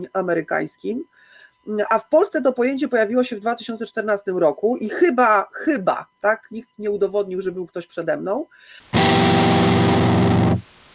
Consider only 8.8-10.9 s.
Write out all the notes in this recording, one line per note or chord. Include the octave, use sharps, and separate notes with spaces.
F#2 A#2 E3 B3 G4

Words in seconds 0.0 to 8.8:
amerykańskim a w Polsce to pojęcie pojawiło się w 2014 roku i chyba, chyba, tak, nikt nie udowodnił, że był ktoś przede mną,